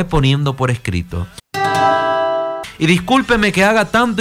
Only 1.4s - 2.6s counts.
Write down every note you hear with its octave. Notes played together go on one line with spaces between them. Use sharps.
G4
E4
E4